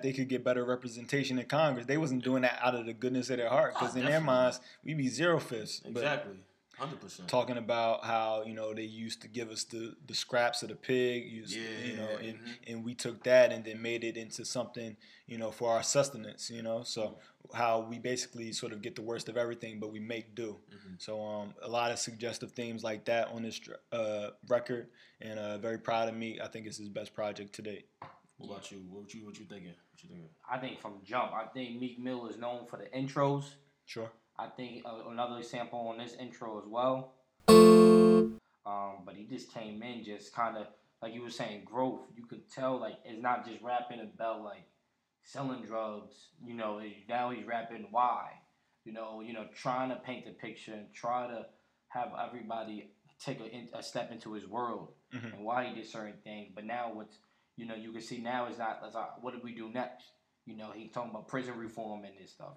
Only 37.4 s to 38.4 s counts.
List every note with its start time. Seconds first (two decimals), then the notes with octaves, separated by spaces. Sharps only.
37.48 F3 A3 C#6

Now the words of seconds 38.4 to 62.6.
Um, but he just came in just kind of like you were saying growth. You could tell like it's not just rapping about like selling drugs. You know, now he's rapping why. You know, you know, trying to paint the picture and try to have everybody take a, a step into his world Mhm. and why he did certain things. But now what's you know, you can see now is not. It's like, what did we do next? You know, he's talking about prison reform and this stuff.